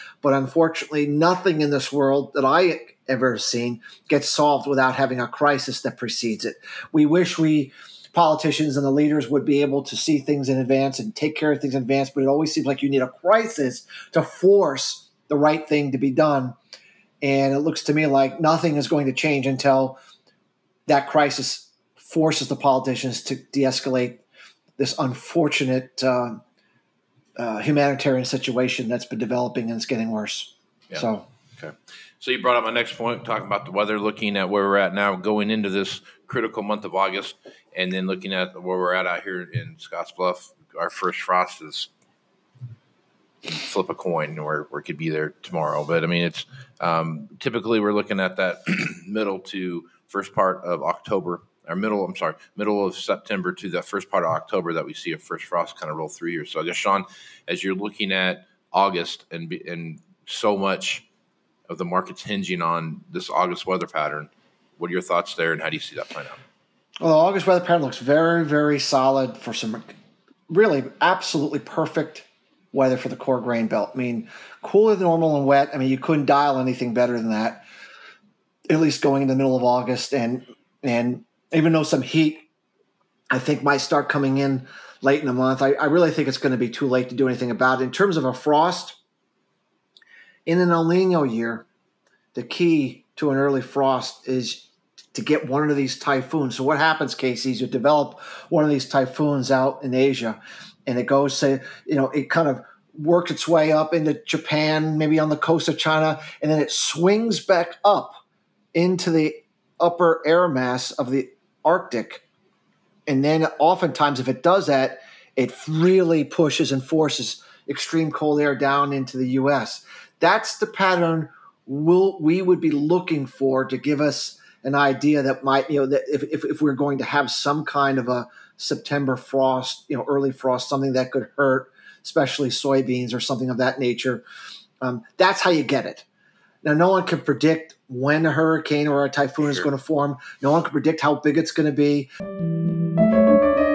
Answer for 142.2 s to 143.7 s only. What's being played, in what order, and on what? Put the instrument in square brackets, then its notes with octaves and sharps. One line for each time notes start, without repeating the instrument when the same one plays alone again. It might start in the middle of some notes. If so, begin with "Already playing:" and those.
Already playing: [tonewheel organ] G3 [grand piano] D5
[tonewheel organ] E3
G3
[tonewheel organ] A3 [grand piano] E5
[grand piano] C#5
[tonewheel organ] D4 [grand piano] C#5
[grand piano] D5
[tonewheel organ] D4 [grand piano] D#5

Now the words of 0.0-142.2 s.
But unfortunately, nothing in this world that I ever have seen gets solved without having a crisis that precedes it. We wish we politicians and the leaders would be able to see things in advance and take care of things in advance, but it always seems like you need a crisis to force the right thing to be done. And it looks to me like nothing is going to change until that crisis forces the politicians to de-escalate this unfortunate uh, uh, humanitarian situation that's been developing and it's getting worse. Yeah. So Okay. So you brought up my next point, talking about the weather, looking at where we're at now, going into this critical month of August, and then looking at where we're at out here in Scottsbluff. Our first frost is flip a coin, or, or it could be there tomorrow. But I mean, it's um, typically we're looking at that middle to first part of October, or middle. I'm sorry, middle of September to that first part of October that we see a first frost kind of roll through here. So I guess Shawn, as you're looking at August and and so much of the market's hinging on this August weather pattern. What are your thoughts there, and how do you see that playing out? Well, the August weather pattern looks very, very solid for some really absolutely perfect weather for the core grain belt. I mean, cooler than normal and wet. I mean, you couldn't dial anything better than that. At least going in the middle of August, and and even though some heat, I think might start coming in late in the month. I, I really think it's going to be too late to do anything about it. In terms of a frost, in an El Nino year, the key to an early frost is to get one of these typhoons. So what happens, Casey, is you develop one of these typhoons out in Asia, and it goes say, you know, it kind of works its way up into Japan, maybe on the coast of China, and then it swings back up into the upper air mass of the Arctic. And then oftentimes, if it does that, it really pushes and forces extreme cold air down into the US. That's the pattern we'll, we would be looking for to give us an idea that might, you know, that if, if, if we're going to have some kind of a September frost, you know, early frost, something that could hurt, especially soybeans or something of that nature. Um, that's how you get it. Now, no one can predict when a hurricane or a typhoon is going to form. No one can predict how big it's going to be.